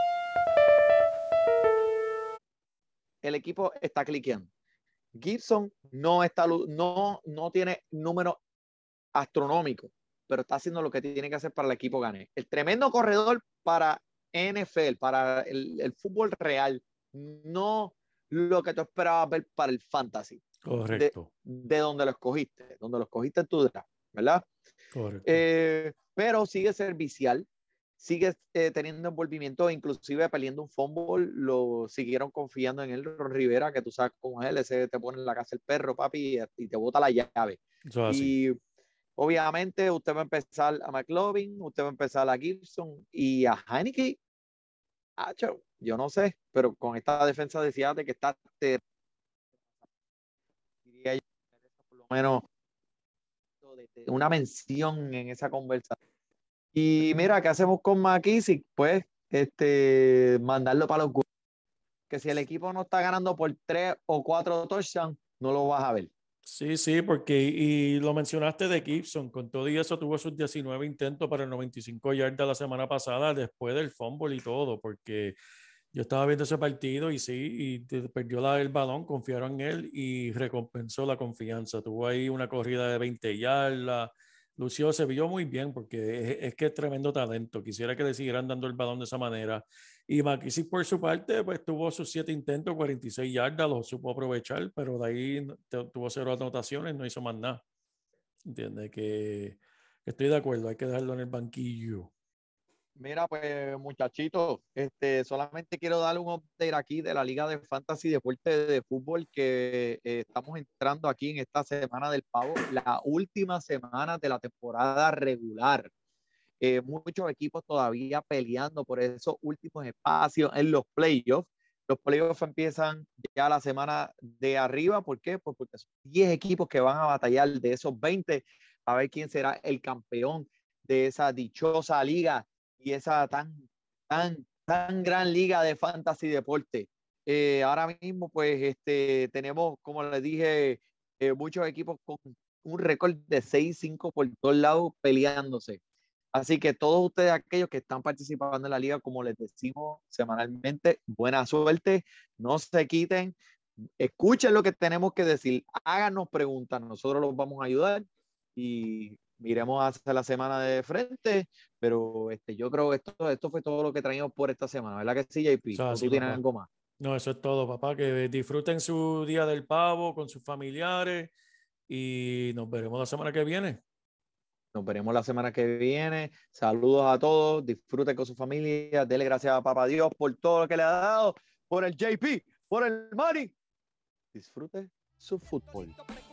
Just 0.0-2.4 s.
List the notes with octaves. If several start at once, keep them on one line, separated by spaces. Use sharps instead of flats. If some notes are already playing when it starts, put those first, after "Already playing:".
Already playing: F5
F5
E5
D5
D5
D5
E5
E5
E5
A#4
A4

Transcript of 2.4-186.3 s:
el equipo está cliqueando. Gibson no está, no, no tiene número astronómico, pero está haciendo lo que tiene que hacer para el equipo gane. El tremendo corredor para NFL, para el, fútbol real, no lo que tú esperabas ver para el fantasy. Correcto. De, donde lo escogiste, donde lo escogiste en tu draft, ¿verdad? Eh, pero sigue servicial, sigue eh, teniendo envolvimiento, inclusive peleando un fumble, lo siguieron confiando en él, Ron Rivera, que tú sabes cómo es él, ese te pone en la casa el perro, papi, y, te bota la llave. y obviamente usted va a empezar a McLovin, usted va a empezar a Gibson y a Heineke. yo no sé, pero con esta defensa de Seattle que está diría yo, por menos una mención en esa conversación. Y mira, ¿qué hacemos con McKissick? Pues este, mandarlo para los que si el equipo no está ganando por tres o cuatro touchdowns, no lo vas a ver. Sí, sí, porque y lo mencionaste de Gibson, con todo y eso tuvo sus 19 intentos para el 95 yardas la semana pasada después del fumble y todo, porque yo estaba viendo ese partido y sí, y perdió la, el balón, confiaron en él y recompensó la confianza. Tuvo ahí una corrida de 20 yardas. Lucio se vio muy bien porque es, que es tremendo talento. Quisiera que le siguieran dando el balón de esa manera. Y McKissick, por su parte, pues tuvo sus siete intentos, 46 yardas, lo supo aprovechar, pero de ahí tuvo cero anotaciones, no hizo más nada. ¿Entiendes? Que, que estoy de acuerdo, hay que dejarlo en el banquillo. Mira, pues muchachitos, este, solamente quiero darle un update aquí de la Liga de Fantasy Deporte de Fútbol que eh, estamos entrando aquí en esta semana del pavo, la última semana de la temporada regular. Eh, muchos equipos todavía peleando por esos últimos espacios en los playoffs. Los playoffs empiezan ya la semana de arriba. ¿Por qué? Pues porque son 10 equipos que van a batallar de esos 20 a ver quién será el campeón de esa dichosa liga y esa tan, tan, tan gran liga de fantasy deporte. Eh, ahora mismo, pues, este, tenemos, como les dije, eh, muchos equipos con un récord de 6-5 por todos lados peleándose. Así que todos ustedes, aquellos que están participando en la liga, como les decimos semanalmente, buena suerte, no se quiten, escuchen lo que tenemos que decir, háganos preguntas, nosotros los vamos a ayudar y miremos hacia la semana de frente, pero este, yo creo que esto, esto fue todo lo que traíamos por esta semana, ¿verdad que sí, JP? ¿Tú tienes algo más? No, eso es todo, papá, que disfruten su día del pavo con sus familiares y nos veremos la semana que viene. Nos veremos la semana que viene. Saludos a todos. Disfruten con su familia. Dele gracias a Papá Dios por todo lo que le ha dado, por el JP, por el money. Disfrute su fútbol.